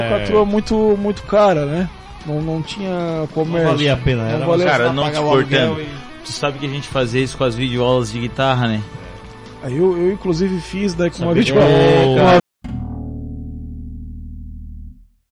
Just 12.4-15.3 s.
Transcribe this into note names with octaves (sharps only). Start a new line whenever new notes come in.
D#1 B3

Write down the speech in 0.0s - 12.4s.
falcatrua muito, muito cara, né? Não, não tinha Não comércio. valia a pena, era Não mais valia- Cara, não te cortando. Tu sabe que a gente fazia isso com as videoaulas de guitarra, né? Aí eu, eu inclusive fiz daí com uma, videoaula, É, uma cara.